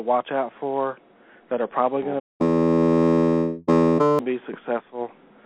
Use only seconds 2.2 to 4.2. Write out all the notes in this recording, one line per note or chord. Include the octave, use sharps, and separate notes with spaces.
E2
E2
D3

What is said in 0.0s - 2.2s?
watch out for that are probably going